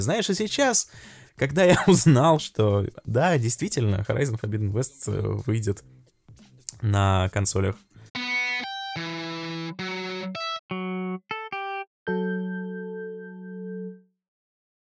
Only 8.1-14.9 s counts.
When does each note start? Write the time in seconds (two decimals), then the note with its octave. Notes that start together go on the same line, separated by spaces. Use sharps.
8.16 B3
8.64 G5
8.96 E3
9.79 F#3
10.35 E5
10.71 F#3
11.31 A4
11.52 G4
12.07 F#3 A4 G6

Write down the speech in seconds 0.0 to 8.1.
Знаешь, и сейчас, когда я узнал, что, да, действительно, Horizon Forbidden West э, выйдет на консолях